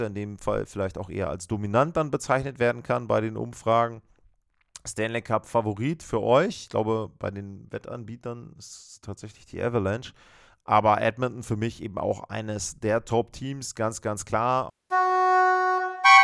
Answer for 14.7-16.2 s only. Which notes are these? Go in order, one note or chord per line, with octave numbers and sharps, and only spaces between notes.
F#4
G5 B5 C#6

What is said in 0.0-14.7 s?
ja in dem Fall vielleicht auch eher als dominant dann bezeichnet werden kann bei den Umfragen. Stanley Cup Favorit für euch. Ich glaube, bei den Wettanbietern ist es tatsächlich die Avalanche. Aber Edmonton für mich eben auch eines der Top-Teams, ganz, ganz klar.